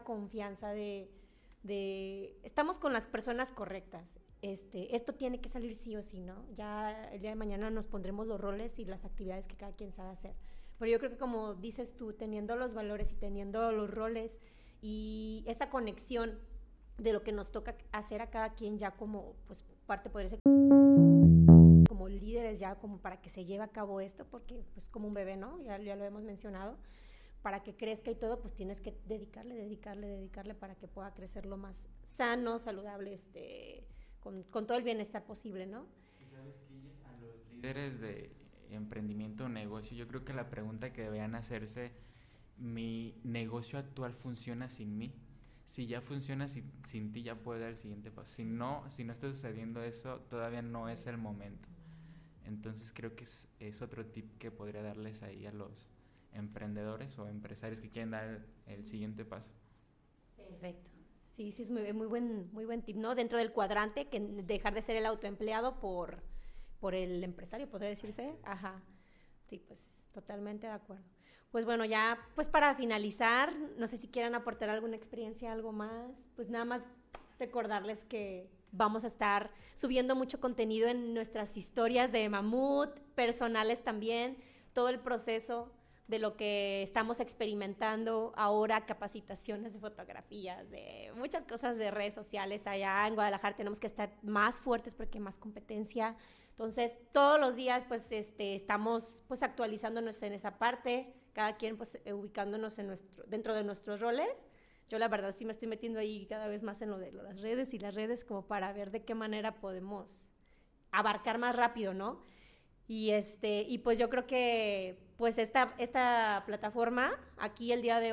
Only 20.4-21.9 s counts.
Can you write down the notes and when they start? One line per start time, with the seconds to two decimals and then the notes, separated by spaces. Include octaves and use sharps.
20.46 C#4
20.71 C#4
20.97 E3
21.23 E2
21.48 E2